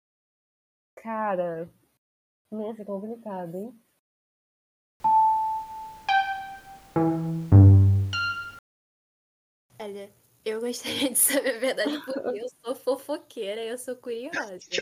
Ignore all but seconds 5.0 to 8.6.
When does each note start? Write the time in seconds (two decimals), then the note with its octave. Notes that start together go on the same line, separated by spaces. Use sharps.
5.04 A5
6.09 G5
6.96 E3
7.52 G2
8.13 F6